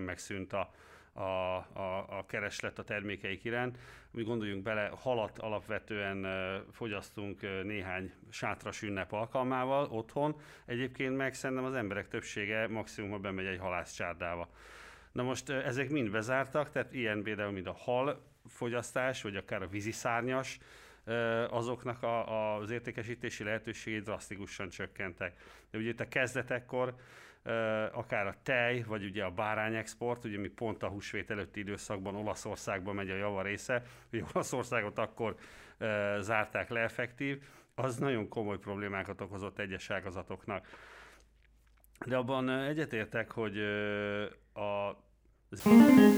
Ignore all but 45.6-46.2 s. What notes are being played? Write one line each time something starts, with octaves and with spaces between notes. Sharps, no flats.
G#3
A#3
D4
C4
G#3